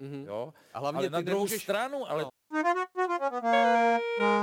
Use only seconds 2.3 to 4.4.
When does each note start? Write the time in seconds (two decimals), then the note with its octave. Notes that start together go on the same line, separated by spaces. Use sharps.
2.53 D#4
2.64 F4
2.75 F#4
2.98 F#4
3.08 F4
3.20 C#4
3.31 B3
3.42 A#3
3.53 C#5
3.64 B4
3.75 A#4
4.19 G#3 A#4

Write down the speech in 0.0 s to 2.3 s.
Mm-hmm. Jo? A hlavně ale na druhou nemůžeš- stranu, ale No.